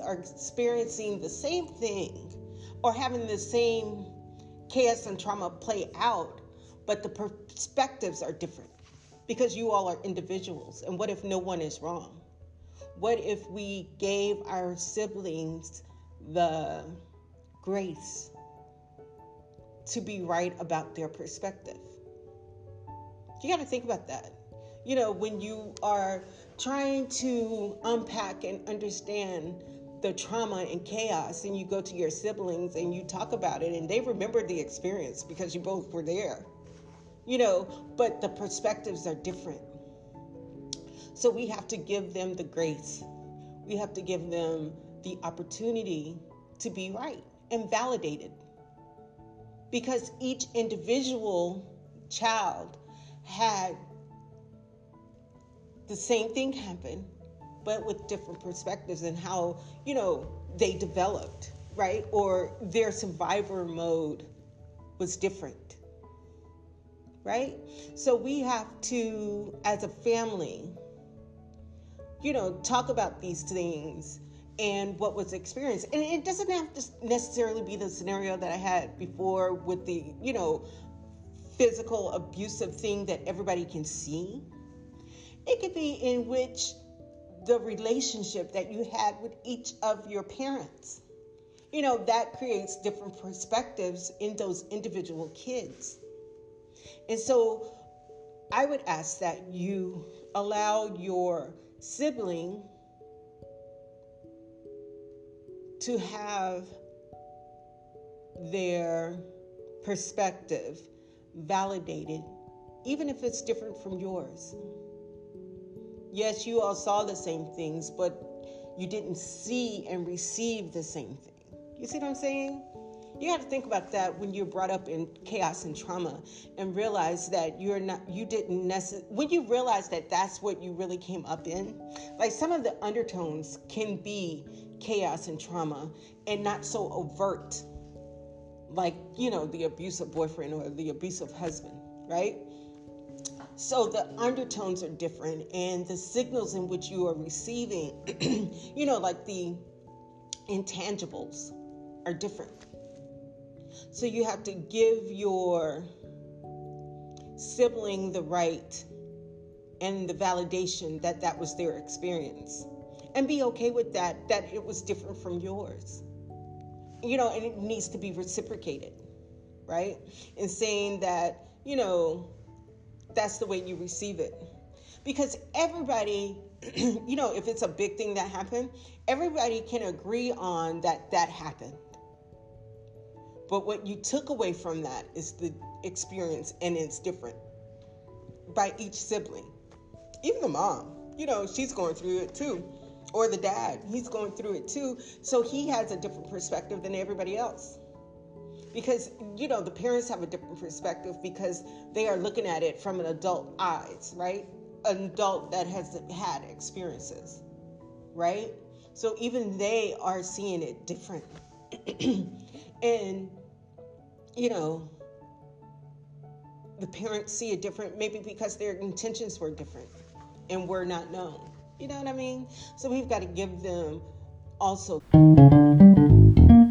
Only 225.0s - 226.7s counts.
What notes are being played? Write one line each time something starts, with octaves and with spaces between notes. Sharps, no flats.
D#3
C#3
D3
G3
D3
G#1
E1
A#3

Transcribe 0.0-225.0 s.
are experiencing the same thing or having the same chaos and trauma play out, but the perspectives are different because you all are individuals. And what if no one is wrong? What if we gave our siblings the grace to be right about their perspective. You got to think about that. You know, when you are trying to unpack and understand the trauma and chaos, and you go to your siblings and you talk about it, and they remember the experience because you both were there. You know, but the perspectives are different. So we have to give them the grace. We have to give them the opportunity to be right and validated. Because each individual child had the same thing happened, but with different perspectives and how, you know, they developed, right? Or their survivor mode was different, right? So we have to, as a family, you know, talk about these things and what was experienced. And it doesn't have to necessarily be the scenario that I had before with the, you know, physical abusive thing that everybody can see. It could be in which the relationship that you had with each of your parents. You know, that creates different perspectives in those individual kids. And so I would ask that you allow your sibling to have their perspective validated, even if it's different from yours. Yes, you all saw the same things, but you didn't see and receive the same thing. You see what I'm saying? You have to think about that when you're brought up in chaos and trauma and realize that you're not, you didn't necessarily, when you realize that that's what you really came up in, like some of the undertones can be chaos and trauma and not so overt, like, you know, the abusive boyfriend or the abusive husband, right? So the undertones are different and the signals in which you are receiving, you know, like the intangibles are different. So you have to give your sibling the right and the validation that that was their experience and be okay with that that it was different from yours you know and it needs to be reciprocated right and saying that you know that's the way you receive it because everybody you know if it's a big thing that happened everybody can agree on that that happened but what you took away from that is the experience, and it's different by each sibling. Even the mom, you know, she's going through it too. Or the dad, he's going through it too. So he has a different perspective than everybody else. Because, you know, the parents have a different perspective because they are looking at it from an adult eyes, right? An adult that has had experiences, right? So even they are seeing it different. and you know, the parents see it different, maybe because their intentions were different and were not known. You know what I mean? So we've got to give them also